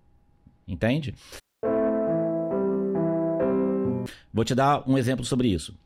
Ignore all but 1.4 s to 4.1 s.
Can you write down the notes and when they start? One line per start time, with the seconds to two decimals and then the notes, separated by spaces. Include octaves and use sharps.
1.63 A3 C4 E4
2.07 E3
2.51 G3 C4
2.95 E3
3.40 G3 C4
3.84 B2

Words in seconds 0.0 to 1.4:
Entende?